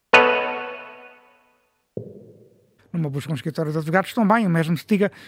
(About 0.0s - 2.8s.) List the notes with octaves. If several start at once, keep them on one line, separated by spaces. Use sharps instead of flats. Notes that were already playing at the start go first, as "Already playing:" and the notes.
B3 A4 B4 C#5 D#5 E5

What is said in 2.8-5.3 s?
Numa busca, um escritório de advogados também, o mesmo se diga